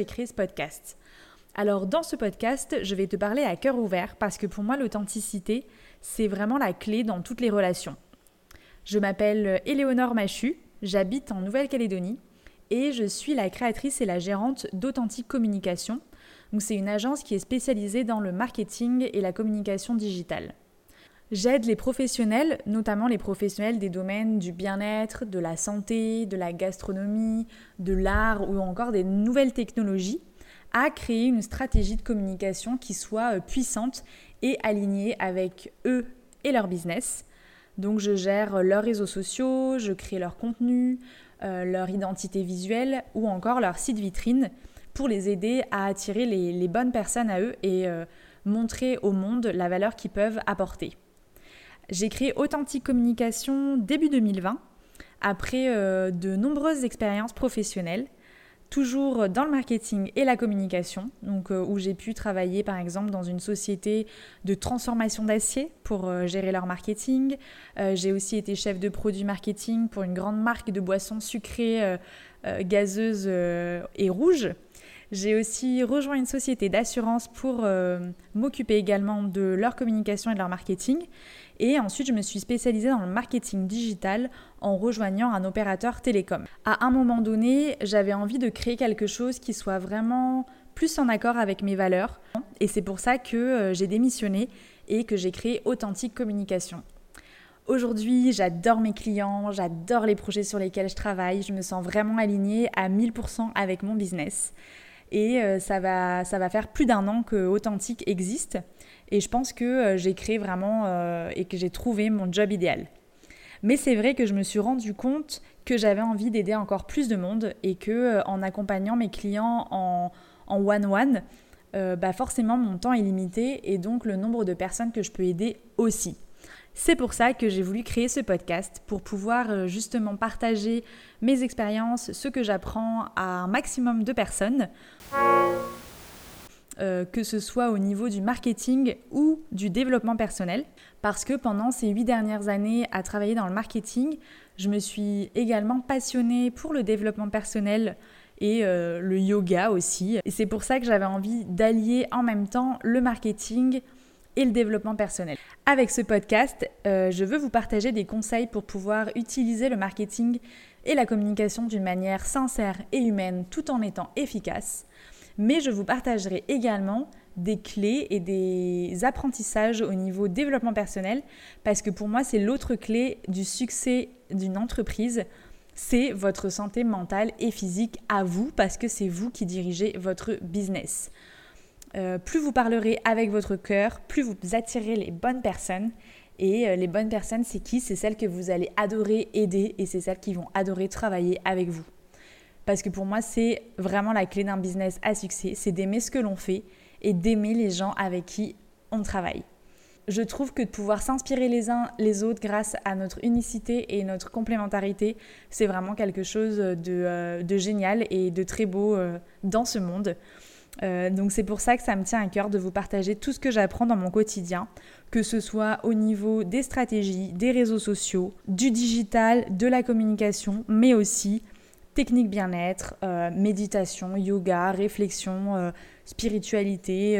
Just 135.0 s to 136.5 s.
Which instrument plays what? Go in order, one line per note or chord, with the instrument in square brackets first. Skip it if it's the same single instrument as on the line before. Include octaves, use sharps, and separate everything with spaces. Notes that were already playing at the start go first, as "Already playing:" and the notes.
[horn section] A#2 F3 A#3 C#4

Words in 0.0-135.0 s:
créé ce podcast. Alors dans ce podcast, je vais te parler à cœur ouvert parce que pour moi l'authenticité, c'est vraiment la clé dans toutes les relations. Je m'appelle Éléonore Machu, j'habite en Nouvelle-Calédonie et je suis la créatrice et la gérante d'Authentique Communication. Donc c'est une agence qui est spécialisée dans le marketing et la communication digitale. J'aide les professionnels, notamment les professionnels des domaines du bien-être, de la santé, de la gastronomie, de l'art ou encore des nouvelles technologies à créer une stratégie de communication qui soit euh, puissante et alignée avec eux et leur business. Donc je gère leurs réseaux sociaux, je crée leur contenu, euh, leur identité visuelle ou encore leur site vitrine pour les aider à attirer les, bonnes personnes à eux et euh, montrer au monde la valeur qu'ils peuvent apporter. J'ai créé Authentique Communication début 2020 après de nombreuses expériences professionnelles toujours dans le marketing et la communication, donc euh, où j'ai pu travailler par exemple dans une société de transformation d'acier pour euh, gérer leur marketing. Euh, j'ai aussi été chef de produit marketing pour une grande marque de boissons sucrées, gazeuses et rouges. J'ai aussi rejoint une société d'assurance pour m'occuper également de leur communication et de leur marketing. Et ensuite, je me suis spécialisée dans le marketing digital en rejoignant un opérateur télécom. À un moment donné, j'avais envie de créer quelque chose qui soit vraiment plus en accord avec mes valeurs. Et c'est pour ça que euh, j'ai démissionné et que j'ai créé Authentique Communication. Aujourd'hui, j'adore mes clients, j'adore les projets sur lesquels je travaille, je me sens vraiment alignée à 1000% avec mon business. Et euh, ça, va, ça va faire plus d'un an que Authentique existe. Et je pense que euh, j'ai créé vraiment euh, et que j'ai trouvé mon job idéal. Mais c'est vrai que je me suis rendu compte que j'avais envie d'aider encore plus de monde et que en accompagnant mes clients en one-one, bah forcément mon temps est limité et donc le nombre de personnes que je peux aider aussi. C'est pour ça que j'ai voulu créer ce podcast pour pouvoir justement partager mes expériences, ce que j'apprends à un maximum de personnes